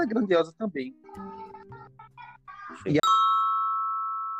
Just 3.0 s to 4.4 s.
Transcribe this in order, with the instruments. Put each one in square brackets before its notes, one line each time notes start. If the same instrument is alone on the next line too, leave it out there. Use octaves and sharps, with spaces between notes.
[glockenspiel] C#6 E6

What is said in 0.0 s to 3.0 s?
é grandiosa também. Sim, e